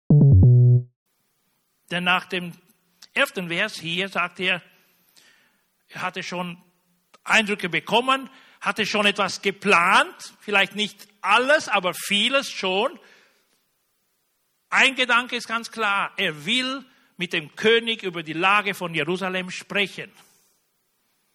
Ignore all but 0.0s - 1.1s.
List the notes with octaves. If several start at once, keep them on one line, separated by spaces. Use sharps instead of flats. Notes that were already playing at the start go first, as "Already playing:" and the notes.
D3
C#3
F#2
B2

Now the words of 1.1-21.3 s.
Denn nach dem elften Vers hier sagt er, er hatte schon Eindrücke bekommen, hatte schon etwas geplant, vielleicht nicht alles, aber vieles schon. Ein Gedanke ist ganz klar, er will mit dem König über die Lage von Jerusalem sprechen.